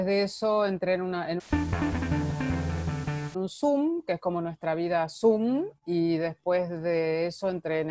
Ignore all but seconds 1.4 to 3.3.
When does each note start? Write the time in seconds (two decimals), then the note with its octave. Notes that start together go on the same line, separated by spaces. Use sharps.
1.52 E2 D4
1.72 E2
1.82 D4
1.92 E2 B3
2.02 C4
2.11 D3 D4
2.30 D3
2.40 C4
2.49 E2
2.69 D3
2.87 D3
3.07 D3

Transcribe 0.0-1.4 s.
de eso entré en, una, en